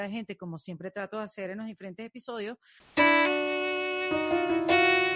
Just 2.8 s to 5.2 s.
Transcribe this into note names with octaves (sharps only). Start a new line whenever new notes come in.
D4 E4
F#4
D#4
F4
E4
F4 F#4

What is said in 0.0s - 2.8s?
de gente, como siempre trato de hacer en los diferentes episodios,